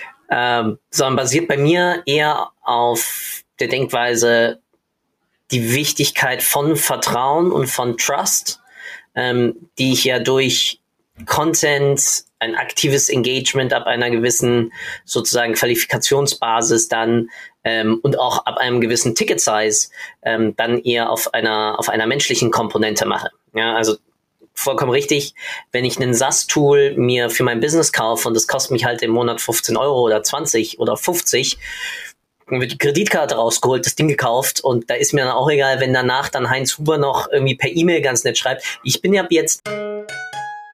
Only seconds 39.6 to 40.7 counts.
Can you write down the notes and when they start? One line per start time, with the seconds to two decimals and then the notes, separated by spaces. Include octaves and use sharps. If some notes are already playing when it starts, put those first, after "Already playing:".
39.66 G#3
40.09 F#5
40.33 G#5